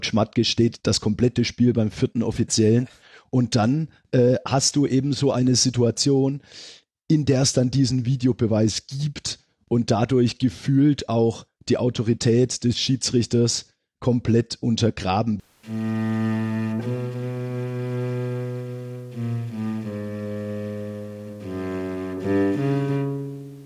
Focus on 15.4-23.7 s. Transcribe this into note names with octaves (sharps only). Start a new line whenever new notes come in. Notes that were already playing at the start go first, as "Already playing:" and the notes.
A2
B2
B2
A#2
A2
G#2
F#2
G2
C#3